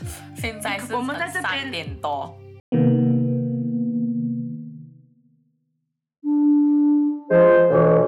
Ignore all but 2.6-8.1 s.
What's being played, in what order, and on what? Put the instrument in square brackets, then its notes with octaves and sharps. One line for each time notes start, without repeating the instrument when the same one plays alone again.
[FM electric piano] C3 D#3 A#3 B3
[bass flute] D4
[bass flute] F3 [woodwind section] G#3 F4 C5
[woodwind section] D2 B2 E3 [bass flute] C#5